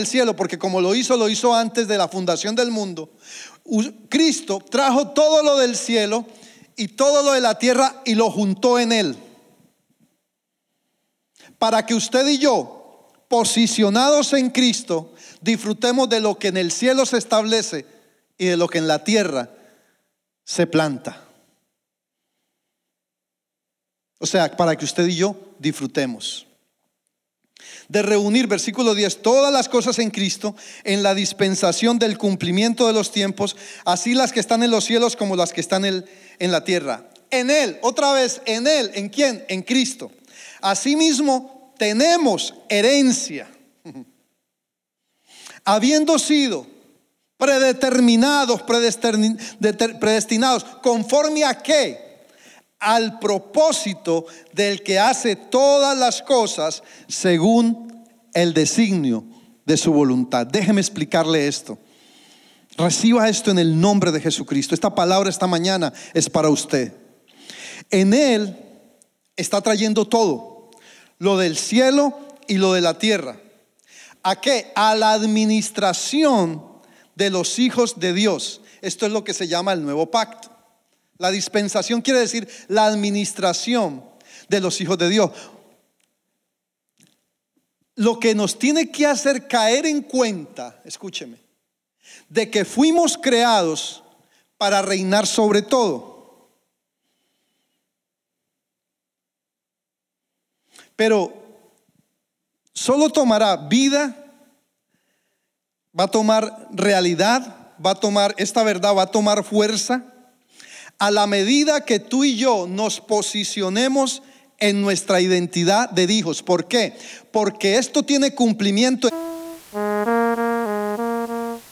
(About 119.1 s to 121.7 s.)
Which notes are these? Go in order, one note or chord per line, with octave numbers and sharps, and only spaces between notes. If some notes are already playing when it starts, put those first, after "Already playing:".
Already playing: E4
G#3
A#3
A#3
G#3
A#3
A#3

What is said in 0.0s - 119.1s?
el cielo, porque como lo hizo, lo hizo antes de la fundación del mundo, Cristo trajo todo lo del cielo y todo lo de la tierra y lo juntó en Él. Para que usted y yo, posicionados en Cristo, disfrutemos de lo que en el cielo se establece y de lo que en la tierra se planta. O sea, para que usted y yo disfrutemos. De reunir, versículo 10, todas las cosas en Cristo, en la dispensación del cumplimiento de los tiempos, así las que están en los cielos como las que están en, la tierra. En Él, otra vez, en Él, ¿en quién? En Cristo. Asimismo, tenemos herencia. Habiendo sido predeterminados, predestinados, conforme a qué? Al propósito del que hace todas las cosas según el designio de su voluntad. Déjeme explicarle esto. Reciba esto en el nombre de Jesucristo. Esta palabra esta mañana es para usted. En Él está trayendo todo, lo del cielo y lo de la tierra. ¿A qué? A la administración de los hijos de Dios. Esto es lo que se llama el nuevo pacto. La dispensación quiere decir la administración de los hijos de Dios. Lo que nos tiene que hacer caer en cuenta, escúcheme, de que fuimos creados para reinar sobre todo. Pero solo tomará vida va a tomar realidad, va a tomar, esta verdad va a tomar fuerza a la medida que tú y yo nos posicionemos en nuestra identidad de hijos. ¿Por qué? Porque esto tiene cumplimiento